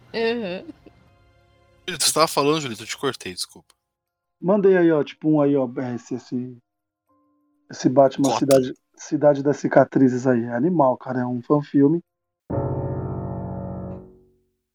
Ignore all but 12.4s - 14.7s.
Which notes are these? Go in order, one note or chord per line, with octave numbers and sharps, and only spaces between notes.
F#1 B1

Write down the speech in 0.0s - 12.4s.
Uhum. Você tava falando, Julito, eu te cortei, desculpa. Mandei aí, ó, tipo um aí, ó, esse, esse, esse Batman Cota. Cidade, Cidade das Cicatrizes aí. É animal, cara. É um fanfilme